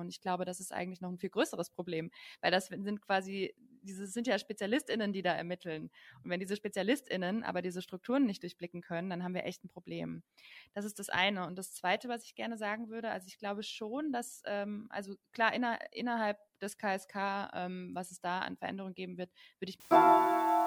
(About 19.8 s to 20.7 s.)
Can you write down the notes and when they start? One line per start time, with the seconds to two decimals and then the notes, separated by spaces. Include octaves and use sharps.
19.91 E4 F#4 F5 A5